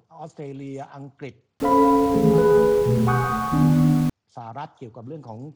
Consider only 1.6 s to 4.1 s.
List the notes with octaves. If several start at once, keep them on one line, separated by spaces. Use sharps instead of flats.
C#4 A4 C5 F5 B5
D#3 E3 A3 G#4
G#4 B4
B2 A3 G4
F#5 G#5 C#6 D#6 F#6 G6
D#3 B3 D4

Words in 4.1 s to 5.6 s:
สหรัฐเกี่ยวกับเรื่องของ